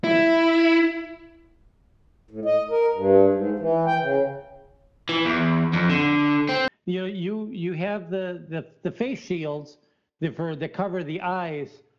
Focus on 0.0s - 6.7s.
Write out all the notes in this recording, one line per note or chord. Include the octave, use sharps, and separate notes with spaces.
E4
A2
D#5
A#4
G2
G#2
E3
G5
C#3
E3
E2
F2
D3
C4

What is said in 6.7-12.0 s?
you know you you have the the, the face shields that for that cover the eyes